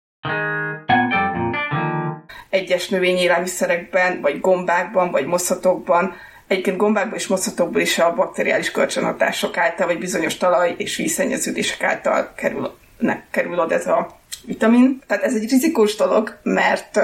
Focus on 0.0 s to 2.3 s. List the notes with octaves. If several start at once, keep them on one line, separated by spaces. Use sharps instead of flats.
D#3 G#3
A#2 B3 C4 F#5 G#5
F2 G3 A4 D5 G5
F2 A#2
D4
D3 D#3 F3 A#3